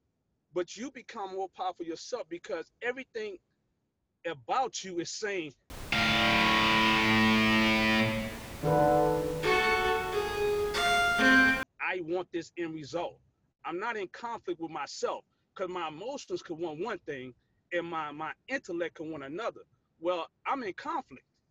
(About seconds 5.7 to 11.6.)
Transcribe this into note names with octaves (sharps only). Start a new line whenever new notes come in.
A2 F5
D3 D#3 A4 B4
F#4 A4
G#4
F5
C4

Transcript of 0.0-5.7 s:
But you become more powerful yourself because everything about you is saying,